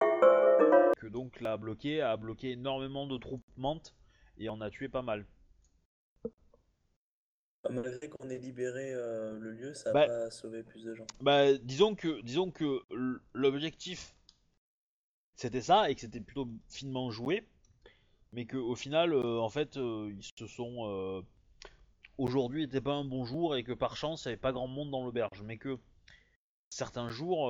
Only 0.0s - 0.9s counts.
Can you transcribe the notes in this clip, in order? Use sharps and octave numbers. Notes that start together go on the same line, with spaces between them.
E4 F4 G#4 E5 G5 C#6
C5 D5 G#5 C6 C#6 E6
G#4 E5
D4 D#4 A#4 D6
F4 C#5 F5 B5